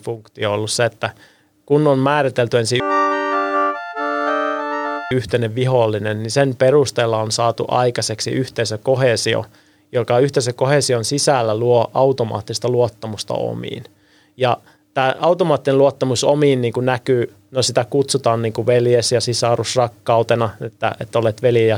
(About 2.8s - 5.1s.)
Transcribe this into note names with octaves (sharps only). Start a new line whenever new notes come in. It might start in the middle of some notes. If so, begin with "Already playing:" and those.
Already playing: D4 G4
A#5 D6
G5 A#5
F5 A5
D5 F5
F5 A5
D4 A4 F5 A5
D#5 G5
A5
A#5
F5 A5